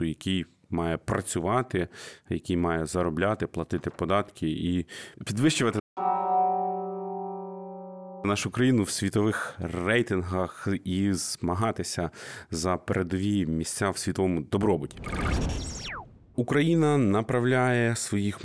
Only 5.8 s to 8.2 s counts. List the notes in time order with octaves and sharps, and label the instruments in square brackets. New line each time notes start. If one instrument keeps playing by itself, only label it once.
[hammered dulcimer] F#3 G3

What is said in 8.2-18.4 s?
нашу країну в світових рейтингах і змагатися за передові місця в світовому добробуті. Україна направляє своїх